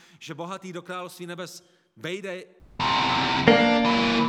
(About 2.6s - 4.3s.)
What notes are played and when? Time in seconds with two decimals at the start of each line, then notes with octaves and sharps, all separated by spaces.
2.80 E2 C3
3.48 A#3 D4
3.85 E3 F#3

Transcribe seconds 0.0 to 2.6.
že bohatý do království nebes vejde